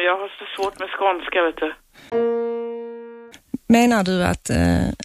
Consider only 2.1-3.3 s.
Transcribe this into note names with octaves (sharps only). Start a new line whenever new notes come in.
A#3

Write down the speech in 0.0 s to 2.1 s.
Jag har så svårt med skånska, vet du.